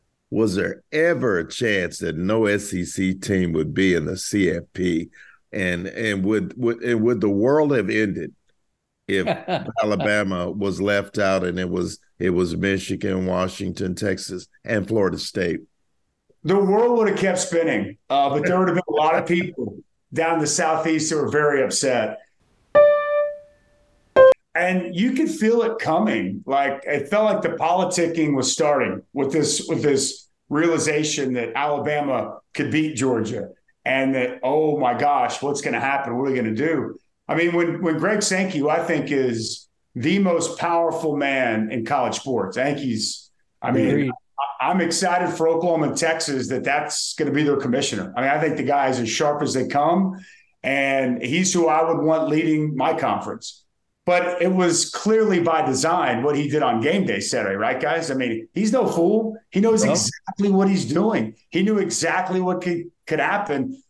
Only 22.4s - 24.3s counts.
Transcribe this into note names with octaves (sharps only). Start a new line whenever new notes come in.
D5
C5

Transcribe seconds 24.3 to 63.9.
and you could feel it coming. Like it felt like the politicking was starting with this with this realization that Alabama could beat Georgia, and that oh my gosh, what's going to happen? What are we going to do? I mean, when when Greg Sankey, who I think is the most powerful man in college sports, I think he's. I mean, Agreed. I'm excited for Oklahoma and Texas that that's going to be their commissioner. I mean, I think the guy is as sharp as they come, and he's who I would want leading my conference. But it was clearly by design what he did on game day Saturday, right, guys? I mean, he's no fool. He knows well, exactly what he's doing. He knew exactly what could, could happen.